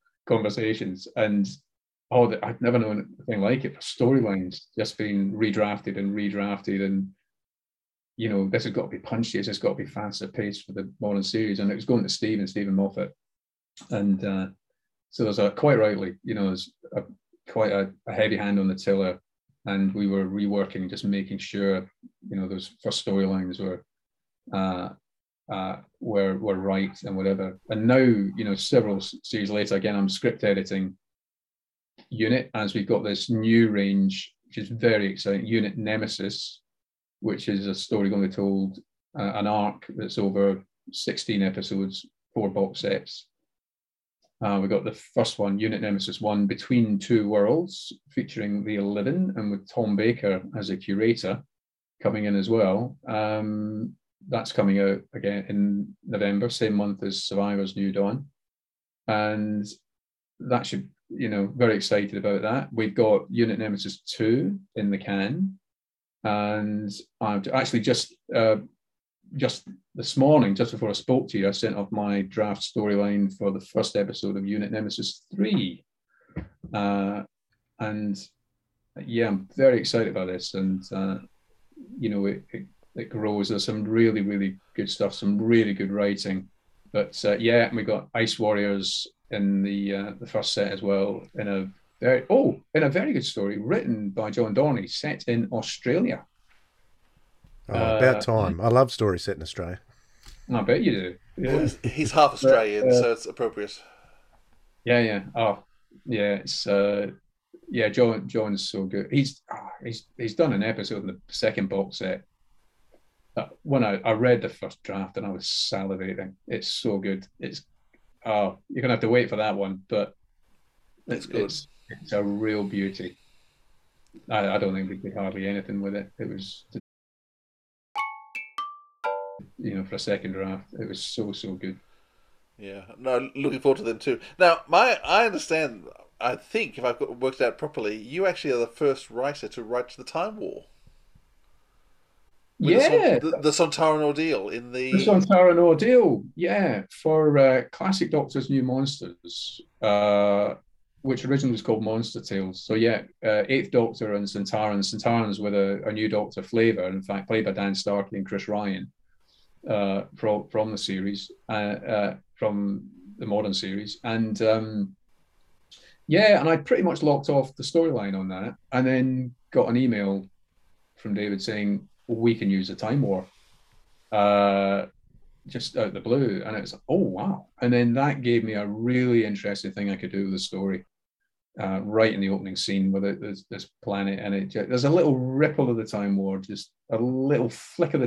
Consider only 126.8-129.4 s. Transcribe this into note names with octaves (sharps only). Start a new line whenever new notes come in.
G#5 A5 C#6 C#7
C#7 D7 E7
D6
B4 D5 G5 A5 B5 F6